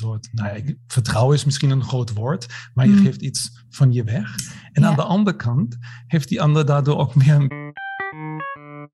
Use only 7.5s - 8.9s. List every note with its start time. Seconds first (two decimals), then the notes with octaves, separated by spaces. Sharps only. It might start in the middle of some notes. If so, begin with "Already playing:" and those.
7.51 D3
7.77 G5
8.00 G4
8.12 D#3
8.40 C#5
8.56 D3